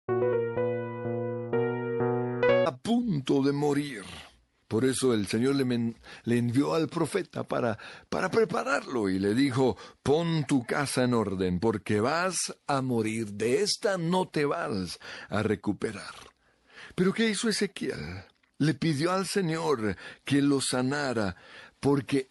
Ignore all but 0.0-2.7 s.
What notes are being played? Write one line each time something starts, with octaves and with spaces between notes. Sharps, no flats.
A#2 F#4
B4
A#4
A#2 B4
A#2
B2 A#4
B2
B4
B2 C#5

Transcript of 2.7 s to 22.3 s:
a punto de morir. Por eso el Señor le, envió al profeta para, para prepararlo y le dijo, pon tu casa en orden porque vas a morir, de esta no te vas a recuperar. Pero ¿qué hizo Ezequiel? Le pidió al Señor que lo sanara porque